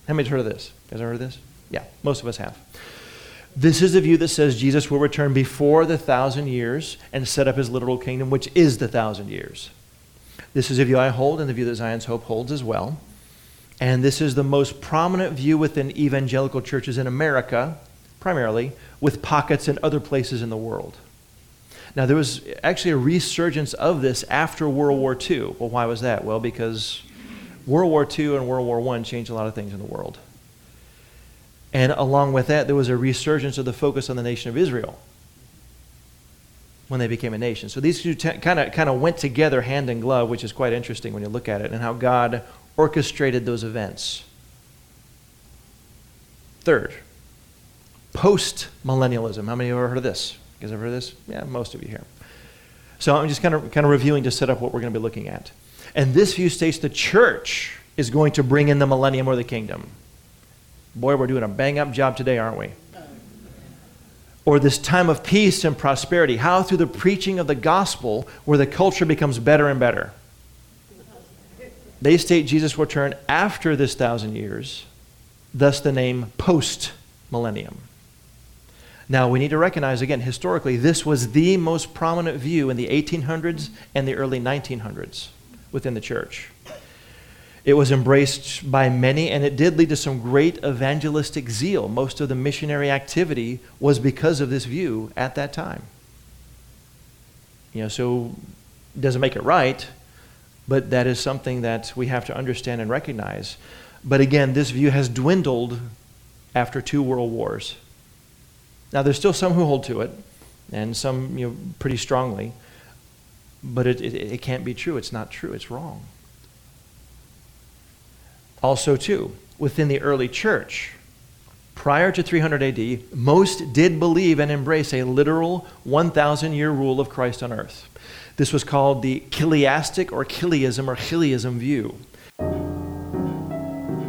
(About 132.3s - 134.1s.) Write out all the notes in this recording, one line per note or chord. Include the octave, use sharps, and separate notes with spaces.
F1 F2 D3 F#3 D#5
G#1 F#2 D#3 F#3
E5
C3 D#3 F#3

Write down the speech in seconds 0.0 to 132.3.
How many heard of this? Ever heard of this? Yeah, most of us have. This is the view that says Jesus will return before the thousand years and set up his literal kingdom, which is the thousand years. This is a view I hold and the view that Zion's Hope holds as well. And this is the most prominent view within evangelical churches in America, primarily, with pockets in other places in the world. Now, there was actually a resurgence of this after World War II. Well, why was that? Well, because World War II and World War I changed a lot of things in the world. And along with that, there was a resurgence of the focus on the nation of Israel when they became a nation. So these two kind of kind of went together hand in glove, which is quite interesting when you look at it and how God orchestrated those events. Third, post millennialism. How many of you have ever heard of this? You guys ever heard of this? Yeah, most of you here. So I'm just kind of kind of reviewing to set up what we're going to be looking at. And this view states the church is going to bring in the millennium or the kingdom. Boy, we're doing a bang up job today, aren't we? Or this time of peace and prosperity. How, through the preaching of the gospel, where the culture becomes better and better. They state Jesus will return after this thousand years, thus the name post millennium. Now, we need to recognize again, historically, this was the most prominent view in the 1800s and the early 1900s within the church. It was embraced by many, and it did lead to some great evangelistic zeal. Most of the missionary activity was because of this view at that time. You know, so it doesn't make it right, but that is something that we have to understand and recognize. But again, this view has dwindled after two world wars. Now, there's still some who hold to it, and some you know, pretty strongly, but it, it, it can't be true. It's not true. It's wrong. Also, too, within the early church, prior to 300 AD, most did believe and embrace a literal 1,000 year rule of Christ on earth. This was called the chiliastic or chiliasm or chiliasm view.